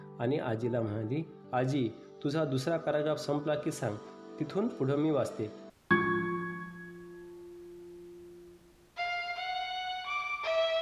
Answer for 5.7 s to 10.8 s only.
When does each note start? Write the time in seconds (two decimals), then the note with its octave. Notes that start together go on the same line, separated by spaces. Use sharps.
5.91 F3 C#6 G#6
8.97 F5
9.36 F#5
10.06 D6
10.43 E5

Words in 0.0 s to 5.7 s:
आणि आजीला म्हणाली आजी तुझा दुसरा पॅराग्राफ संपला की सांग. तिथून पुढं मी वाचते.